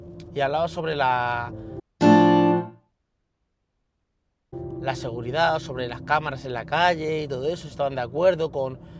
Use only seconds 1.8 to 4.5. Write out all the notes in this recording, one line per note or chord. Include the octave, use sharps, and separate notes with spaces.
A2 F3 D4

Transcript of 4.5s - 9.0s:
la seguridad, sobre las cámaras en la calle y todo eso, estaban de acuerdo con